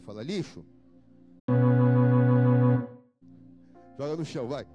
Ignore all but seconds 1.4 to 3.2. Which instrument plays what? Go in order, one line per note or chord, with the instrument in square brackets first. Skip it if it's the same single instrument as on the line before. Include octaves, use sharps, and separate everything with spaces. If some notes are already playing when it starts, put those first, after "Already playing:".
[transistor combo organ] B2 B3 C#4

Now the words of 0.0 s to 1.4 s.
Fala, lixo.